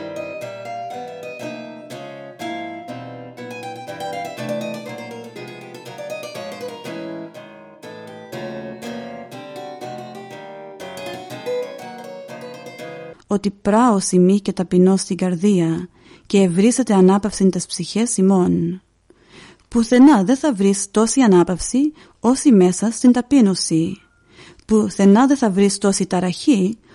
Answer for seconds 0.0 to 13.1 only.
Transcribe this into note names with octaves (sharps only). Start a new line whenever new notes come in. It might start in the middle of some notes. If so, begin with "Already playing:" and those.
Already playing: G2 D#3 G3 C4 E4
D#5
A#2 G3 A#3 E5
F5
G#2 E3 G3 B3 F#5
E5
D#5
D2 C3 F3 A#3 D#4 E5
C#3 F3 G#3 C#4
G#2 F3 A#3 E4 F5
E2 B2 G3 C4 D#4
A#2 F#3 B3 E4 F#5
G#5
G5
G5
G2 E3 G3 C4 E4 G5
G5
F5
E5
C3 E3 A3 D4 D5
D5
D#5
D5
A#2 F#3 A#3 C5
C5
A#4
A4
C3 F3 G#3 B3 G#4
G#4
G4
A4
D2 C#3 F#3 A#4
D5
D#5
D5
G#2 F3 G#3 C#5
C5
B4
A#4
A2 E3 G#3 C#4 E4
F#2 D#3 G#3
A2 E3 G#3 A4
G4
D#2 C#3 F3 A3 C#4 F#4
E2 C3 F3 A#3 C#4
D3 G3 C4 G4
F#4
F2 C3 F3 A3 F#4
F#4
G4
D#3 G3 A#3
F#2 C#3 F#3 G4
G#4
F4
F#4
D3 F3 G#3 C4 A4
B4
C#5
D#3 F#3 A#3 F#5
C5
C#5
F#2 C#3 F3 A#3 D#4 C5
B4
C5
C5
F#2 C#3 E3 G#3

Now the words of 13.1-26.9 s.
ότι πράω σημεί και ταπεινώ στην καρδία και ευρύσετε ανάπαυση τες ψυχές ημών. Πουθενά δεν θα βρεις τόση ανάπαυση όση μέσα στην ταπείνωση. Πουθενά δεν θα βρεις τόση ταραχή